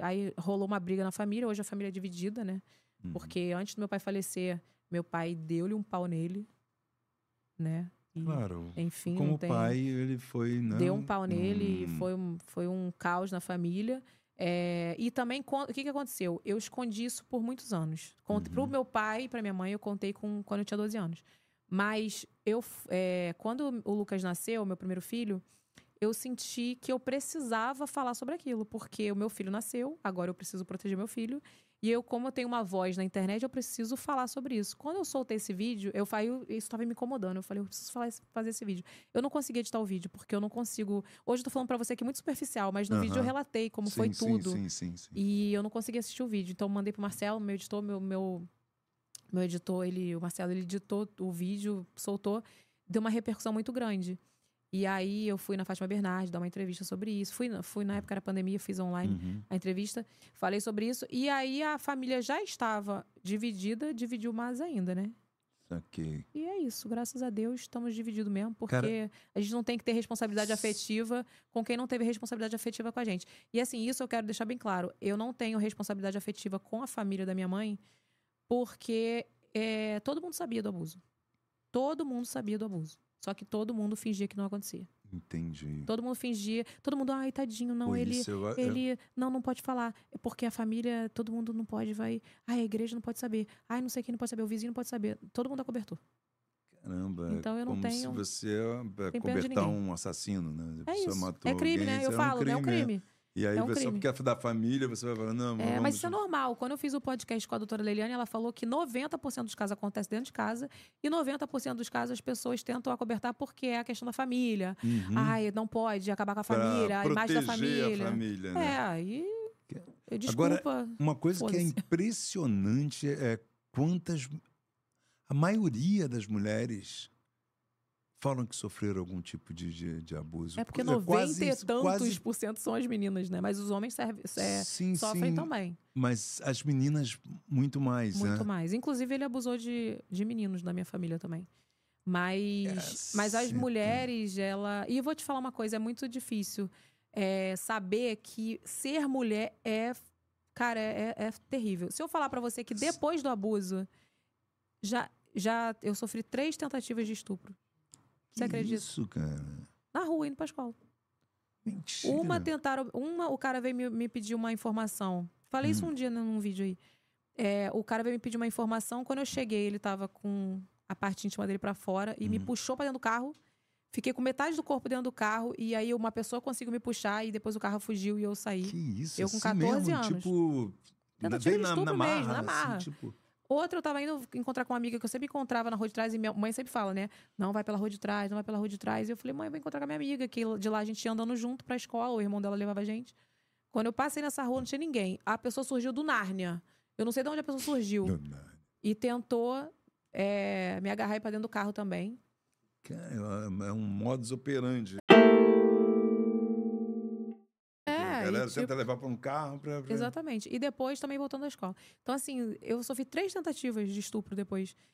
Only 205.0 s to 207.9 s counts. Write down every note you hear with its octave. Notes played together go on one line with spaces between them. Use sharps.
A3 A#3 E4 G4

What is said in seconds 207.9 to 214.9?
É, a galera e tipo- tenta levar para um carro pra. pra- Exatamente. E depois também voltando à escola. Então, assim, eu sofri três tentativas de estupro depois.